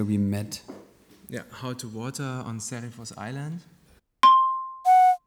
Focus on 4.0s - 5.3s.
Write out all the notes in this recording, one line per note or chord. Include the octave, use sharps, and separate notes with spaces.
C6
F#5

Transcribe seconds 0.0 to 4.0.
we met yeah, how to water on Serifos Island.